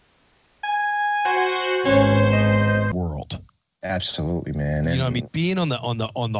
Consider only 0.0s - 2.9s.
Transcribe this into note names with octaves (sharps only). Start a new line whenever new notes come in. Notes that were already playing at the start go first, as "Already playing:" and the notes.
G#5
F#4 C5 F#5
G#1 B3 C#4 C5
D#5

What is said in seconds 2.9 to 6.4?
world. Absolutely, man. And, you know, I mean, being on the on the on the